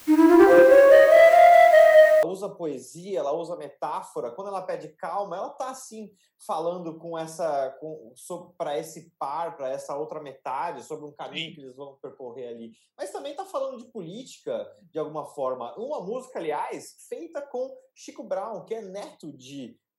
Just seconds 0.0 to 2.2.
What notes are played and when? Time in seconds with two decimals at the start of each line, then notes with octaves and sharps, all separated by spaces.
0.08 D#4
0.17 E4
0.29 F4
0.38 G4
0.48 C5
0.69 C#5
0.90 D#5
1.10 E5
1.31 F5
1.52 E5
1.72 D#5
1.92 D#5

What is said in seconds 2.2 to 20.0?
usa poesia, ela usa metáfora. Quando ela pede calma, ela tá assim falando com essa, para esse par, para essa outra metade, sobre um caminho Sim. que eles vão percorrer ali. Mas também está falando de política de alguma forma. Uma música, aliás, feita com Chico Brown, que é neto de